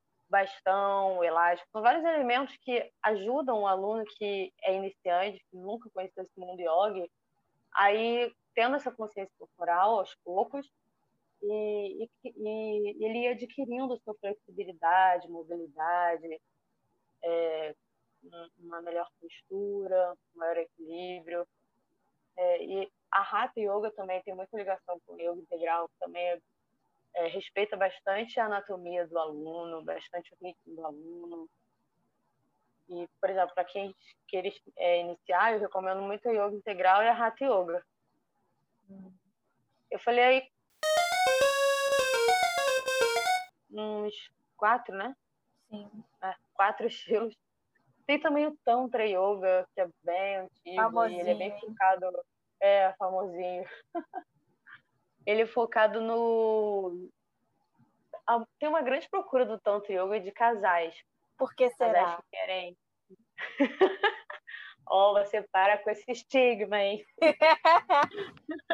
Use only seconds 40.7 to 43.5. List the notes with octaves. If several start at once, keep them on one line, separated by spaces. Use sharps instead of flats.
D#5
F5
F#5
C5
C#5
C#5
C5
A#4
F#5
F5
C#5
C5
C5
A#4
F5
F#5